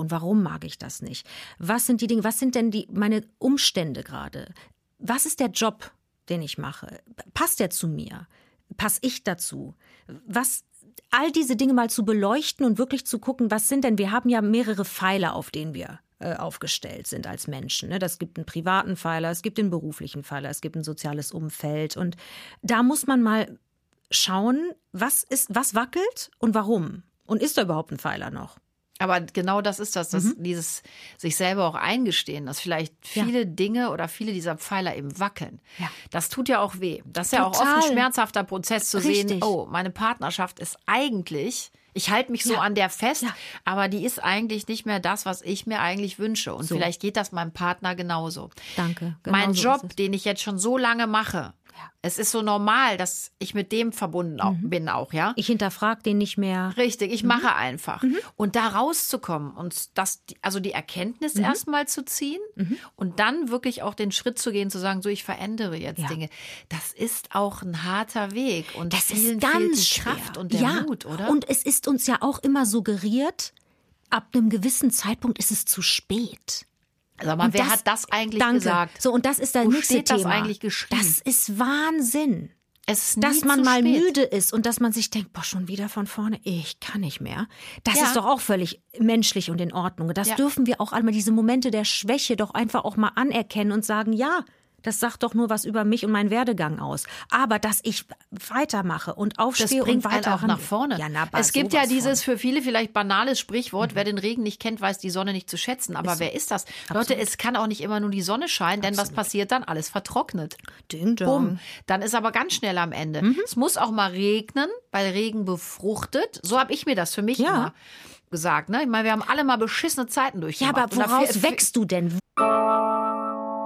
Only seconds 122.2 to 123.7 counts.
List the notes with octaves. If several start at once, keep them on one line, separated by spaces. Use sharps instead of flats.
A3 C#4 D#5 D6 E6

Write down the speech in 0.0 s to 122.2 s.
Und warum mag ich das nicht? Was sind die Dinge, was sind denn die, meine Umstände gerade? Was ist der Job, den ich mache? Passt der zu mir? Pass ich dazu? Was, all diese Dinge mal zu beleuchten und wirklich zu gucken, was sind denn, wir haben ja mehrere Pfeiler, auf denen wir äh, aufgestellt sind als Menschen. Ne? Das gibt einen privaten Pfeiler, es gibt den beruflichen Pfeiler, es gibt ein soziales Umfeld. Und da muss man mal schauen, was ist, was wackelt und warum. Und ist da überhaupt ein Pfeiler noch? Aber genau das ist das, das Mhm. dieses sich selber auch eingestehen, dass vielleicht viele Dinge oder viele dieser Pfeiler eben wackeln. Ja. Das tut ja auch weh. Das ist ja auch oft ein Total. schmerzhafter Prozess zu sehen, Richtig. oh, meine Partnerschaft ist eigentlich, ich halte mich so Ja. an der fest, Ja. aber die ist eigentlich nicht mehr das, was ich mir eigentlich wünsche. Und So. vielleicht geht das meinem Partner genauso. Danke. Genau mein so Job, den ich jetzt schon so lange mache, es ist so normal, dass ich mit dem verbunden auch, Mhm. bin auch, ja. Ich hinterfrage den nicht mehr. Richtig, ich Mhm. mache einfach. Und da rauszukommen und das, also die Erkenntnis Mhm. erstmal zu ziehen und dann wirklich auch den Schritt zu gehen, zu sagen, so, ich verändere jetzt Ja. Dinge. Das ist auch ein harter Weg und Das vielen ist ganz die schwer. Kraft und der ja. Mut, oder? Und es ist uns ja auch immer suggeriert, ab einem gewissen Zeitpunkt ist es zu spät. Sag mal, Und wer hat das eigentlich danke. gesagt? So, und das ist das Wo nächste steht das Thema. eigentlich geschrieben? Das ist Wahnsinn. Es ist Dass man mal spät. müde ist und dass man sich denkt, boah, schon wieder von vorne, ich kann nicht mehr. Das Ja. ist doch auch völlig menschlich und in Ordnung. Das Ja. dürfen wir auch einmal diese Momente der Schwäche doch einfach auch mal anerkennen und sagen, ja, das sagt doch nur was über mich und meinen Werdegang aus. Aber dass ich weitermache und Das aufstehe bringt und weiter auch nach vorne. Ja, na, es gibt ja dieses von. Mhm. für viele vielleicht banales Sprichwort, wer den Regen nicht kennt, weiß die Sonne nicht zu schätzen. Aber wer ist das? Leute, es kann auch nicht immer nur die Sonne scheinen, denn was passiert dann? Alles vertrocknet. Ding dong. Bumm. Dann ist aber ganz schnell am Ende. Mhm. Es muss auch mal regnen, weil Regen befruchtet. So habe ich mir das für mich Ja. immer gesagt. Ne? Ich meine, wir haben alle mal beschissene Zeiten Ja, durchgemacht. aber Und dafür- woraus wächst du denn?